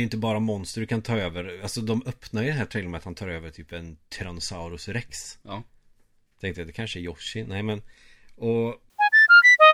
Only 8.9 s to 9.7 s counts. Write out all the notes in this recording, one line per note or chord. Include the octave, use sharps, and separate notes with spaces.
G#5
A6
F6
B6
D#5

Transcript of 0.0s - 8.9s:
är inte bara monster du kan ta över Alltså de öppnar ju det här trailern med att han tar över typ en Tyrannosaurus rex Ja. Tänkte att det kanske är Yoshi. Nej men. Och